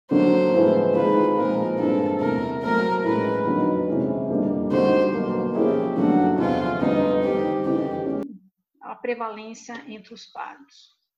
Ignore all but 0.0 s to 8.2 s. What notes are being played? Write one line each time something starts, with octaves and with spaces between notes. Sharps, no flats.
D3 F#3 A#3 D4 C5
A2 F3 G#3 B3 E4
D#3 G#3 C4 F4 G#4 B4
A#2 F3 G#3 C4 A#4
G2 E3 G#3 C4 A4
E2 C3 E3 A3 A#4
F#3 A3 C4 A#4
A2 E3 G#3 C#4 B4
F2 D3 F#3 B3 D#4
C3 E3 G#3 C#4
F2 D3 G3 A#3
D3 G3 C4 D#4 F#4 C5
B2 F#3 A#3
F3 A#3 C#4 E4 G4 G#4
G2 D3 F#3 A3 C#4 F#4
E2 C3 F3 F4
F2 D3 G3 B3 D#4
D#3 G3 C4 G4
F2 C#3 E3 G4
G#3 C#4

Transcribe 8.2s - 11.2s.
a prevalência entre os pardos.